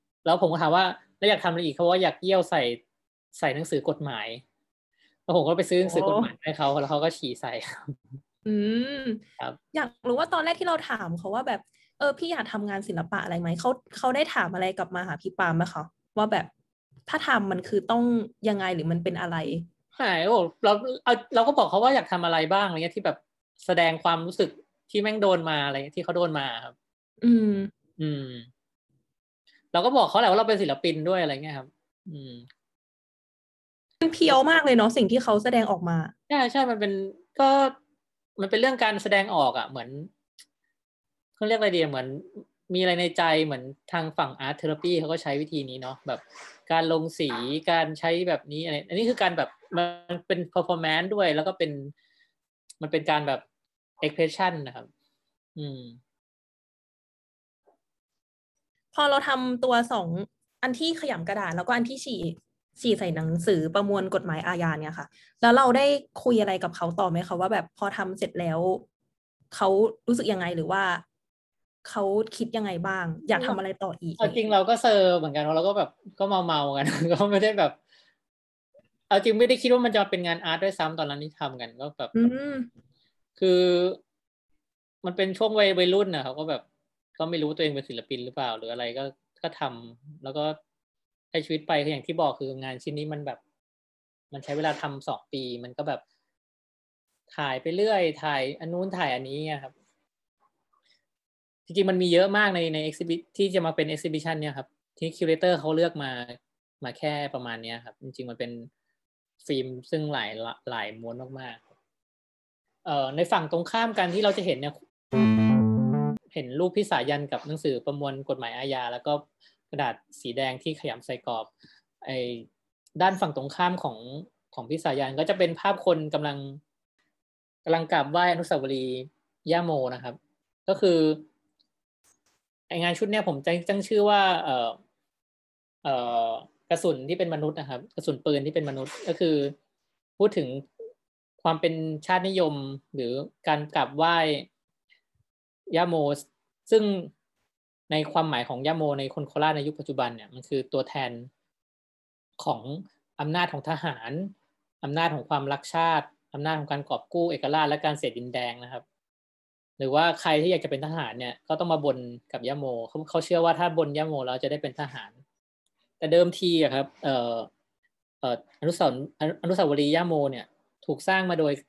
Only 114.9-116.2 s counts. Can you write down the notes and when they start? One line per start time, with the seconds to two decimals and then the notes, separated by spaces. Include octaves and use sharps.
115.13 C3 A3
115.25 A2
115.37 A2
115.49 C3
115.61 A2
115.77 C3
115.93 D3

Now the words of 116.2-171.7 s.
เห็นรูปพิสายันกับหนังสือประมวลกฎหมายอาญาแล้วก็กระดาษสีแดงที่ขยำใส่กรอบไอ้ด้านฝั่งตรงข้ามของของพิสายันก็จะเป็นภาพคนกำลังกำลังกราบไหว้อนุสาวรีย์ย่าโมนะครับก็คืองานชุดเนี้ยผมจะตั้งชื่อว่า เออเออกระสุนที่เป็นมนุษย์นะครับ กระสุนปืนที่เป็นมนุษย์ก็คือพูดถึงความเป็นชาตินิยมหรือการกราบไหว้ย่าโมซึ่งในความหมายของย่าโมในคนโคราชในยุคปัจจุบันเนี่ยมันคือตัวแทนของอำนาจของทหารอำนาจของความรักชาติอำนาจของการกอบกู้เอกราชและการเสดดินแดงนะครับหรือว่าใครที่อยากจะเป็นทหารเนี่ยก็ต้องมาบนกับย่าโมเขาเขาเชื่อว่าถ้าบนย่าโมแล้วจะได้เป็นทหารแต่เดิมทีอะครับ เอ่อเอ่ออนุสาวอนุสาวรีย์ย่าโมเนี่ยถูกสร้างมาโดย